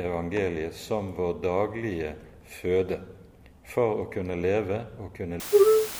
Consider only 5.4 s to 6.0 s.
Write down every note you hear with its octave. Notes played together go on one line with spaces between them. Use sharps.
G#4
G4
A4